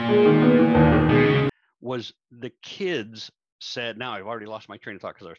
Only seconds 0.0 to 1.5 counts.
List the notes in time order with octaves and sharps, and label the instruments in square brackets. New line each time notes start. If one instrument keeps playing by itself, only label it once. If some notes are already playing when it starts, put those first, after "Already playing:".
Already playing: [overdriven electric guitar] A#2
[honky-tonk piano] G#3
D#3
B3
E3
D#2
D#3
[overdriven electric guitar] B2 [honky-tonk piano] G#3
[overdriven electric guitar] C#3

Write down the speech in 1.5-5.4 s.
was the kids said, now I've already lost my train of thought because I was